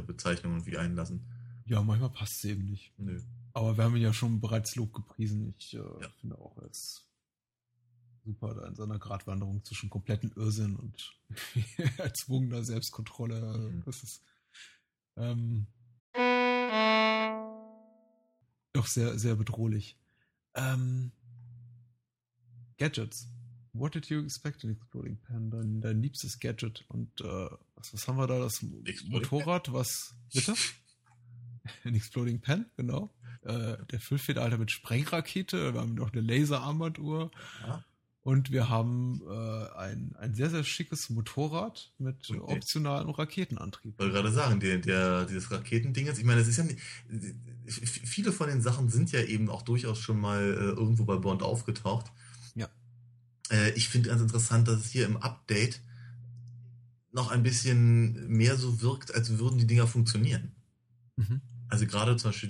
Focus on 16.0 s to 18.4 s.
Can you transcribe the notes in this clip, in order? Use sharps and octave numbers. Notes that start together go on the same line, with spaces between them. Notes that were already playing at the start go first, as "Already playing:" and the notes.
B3
A3